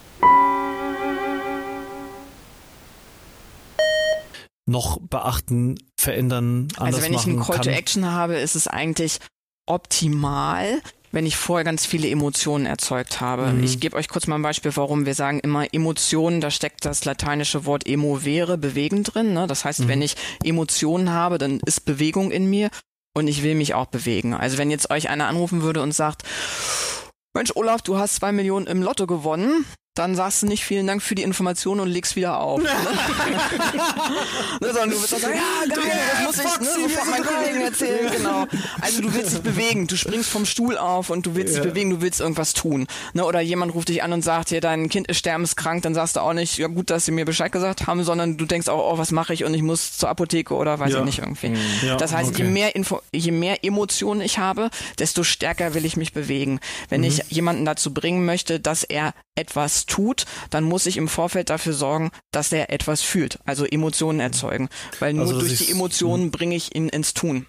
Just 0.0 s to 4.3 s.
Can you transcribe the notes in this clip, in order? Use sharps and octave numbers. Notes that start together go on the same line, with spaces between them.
C#4 G4 B5
D#5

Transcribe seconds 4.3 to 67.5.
noch beachten, verändern, anders Also wenn ich einen Call kann. to Action habe, ist es eigentlich optimal, wenn ich vorher ganz viele Emotionen erzeugt habe. Mhm. Ich gebe euch kurz mal ein Beispiel, warum wir sagen immer Emotionen, da steckt das lateinische Wort emovere, bewegen drin. Ne? Das heißt, mhm. wenn ich Emotionen habe, dann ist Bewegung in mir und ich will mich auch bewegen. Also wenn jetzt euch einer anrufen würde und sagt, Mensch, Olaf, du hast zwei Millionen im Lotto gewonnen, dann sagst du nicht vielen Dank für die Information und legst wieder auf. ne? Sondern du wirst dann sagen, ja, geil, das muss ich ne, sofort meinen Kollegen erzählen. Genau. Also du willst dich bewegen, du springst vom Stuhl auf und du willst ja. dich bewegen, du willst irgendwas tun. Ne? Oder jemand ruft dich an und sagt dir, dein Kind ist sterbenskrank, dann sagst du auch nicht, ja gut, dass sie mir Bescheid gesagt haben, sondern du denkst auch, oh, was mache ich und ich muss zur Apotheke oder weiß ja. ich nicht irgendwie. Mhm. Ja, das heißt, okay. je mehr Info, je mehr Emotionen ich habe, desto stärker will ich mich bewegen. Wenn mhm. ich jemanden dazu bringen möchte, dass er etwas tut, dann muss ich im Vorfeld dafür sorgen, dass er etwas fühlt, also Emotionen erzeugen. Weil nur also, durch die Emotionen hm. bringe ich ihn ins Tun.